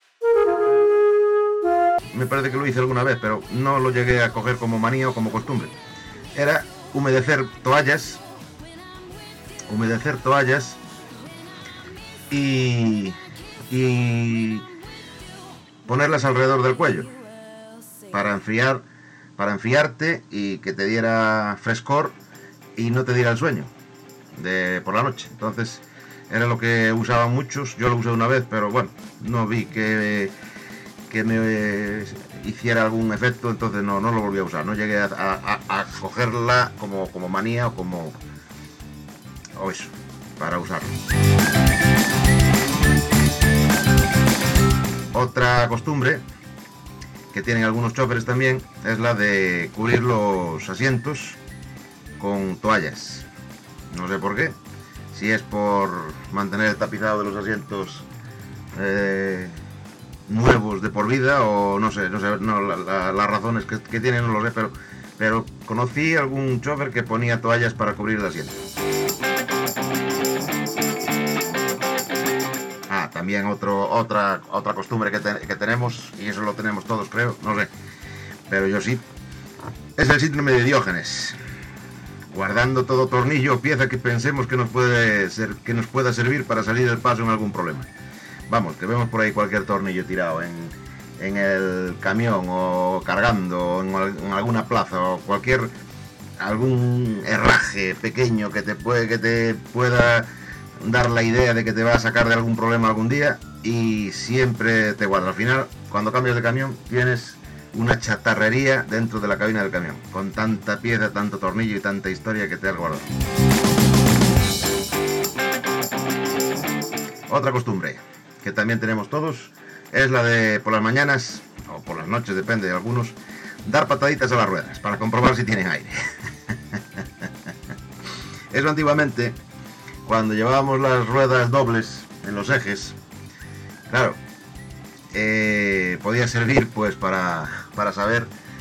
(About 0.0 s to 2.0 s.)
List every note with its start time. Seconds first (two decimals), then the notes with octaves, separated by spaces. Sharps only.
0.22 A#4
0.34 G#4
0.46 F4
0.58 G#4
1.62 F4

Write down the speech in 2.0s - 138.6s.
me parece que lo hice alguna vez, pero no lo llegué a coger como manía o como costumbre. Era humedecer toallas, humedecer toallas y, y ponerlas alrededor del cuello para enfriar para enfriarte y que te diera frescor y no te diera el sueño de por la noche. Entonces era lo que usaban muchos yo lo usé una vez pero bueno no vi que que me hiciera algún efecto entonces no, no lo volví a usar no llegué a, a- a- cogerla como, como manía o como o eso para usarlo Otra costumbre que tienen algunos choferes también es la de cubrir los asientos con toallas. No sé por qué. Si es por mantener el tapizado de los asientos eh, nuevos de por vida o no sé, no sé, las razones que, que tienen no lo sé, pero, pero conocí algún chofer que ponía toallas para cubrir el asiento. También otro, otra, otra costumbre que, que tenemos, y eso lo tenemos todos, creo, no sé, pero yo sí, es el síndrome de Diógenes. Guardando todo tornillo pieza que pensemos que nos, puede ser, que nos pueda servir para salir del paso en algún problema. Vamos, que vemos por ahí cualquier tornillo tirado en, en el camión o cargando en, en alguna plaza o cualquier algún herraje pequeño que te puede que te pueda dar la idea de que te va a sacar de algún problema algún día y siempre te guarda. Al final, cuando cambias de camión, tienes una chatarrería dentro de la cabina del camión, con tanta pieza, tanto tornillo y tanta historia que te has guardado. Otra costumbre que también tenemos todos es la de por las mañanas o por las noches, depende de algunos, dar pataditas a las ruedas para comprobar si tienen aire. Eso antiguamente cuando llevábamos las ruedas dobles en los ejes, claro, eh, podía servir pues para, para saber,